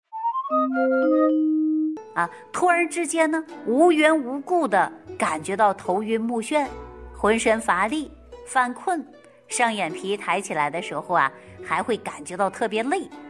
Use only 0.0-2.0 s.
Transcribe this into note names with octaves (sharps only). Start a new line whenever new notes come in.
A5
A#5
C6
C#6
C4 D#5 D#6
F5 F6
C5
F5 F6
D#4
D#5 D#6
D#4